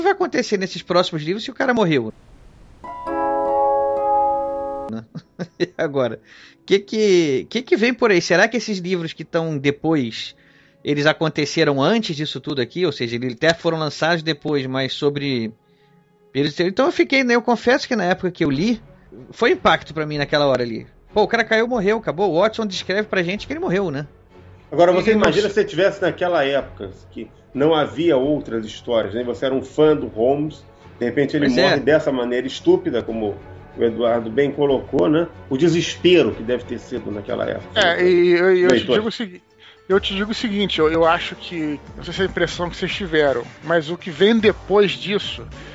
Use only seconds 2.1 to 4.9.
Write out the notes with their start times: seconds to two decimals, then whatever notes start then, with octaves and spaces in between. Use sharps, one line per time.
2.84 F5 B5
3.06 C#3 E4 C#5
3.45 C#4 A#5
3.97 G#4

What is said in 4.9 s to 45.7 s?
né? agora? O que que, que que vem por aí? Será que esses livros que estão depois eles aconteceram antes disso tudo aqui, ou seja, eles até foram lançados depois, mas sobre. Então eu fiquei, né? Eu confesso que na época que eu li, foi impacto para mim naquela hora ali. Pô, o cara caiu, morreu, acabou. O Watson descreve pra gente que ele morreu, né? Agora você imagina se você tivesse naquela época que não havia outras histórias, né? Você era um fã do Holmes, de repente ele pois morre é. dessa maneira estúpida, como o Eduardo bem colocou, né? O desespero que deve ter sido naquela época. É, e eu, eu te digo o seguinte eu te digo o seguinte, eu, eu acho que. Não sei se é a impressão que vocês tiveram, mas o que vem depois disso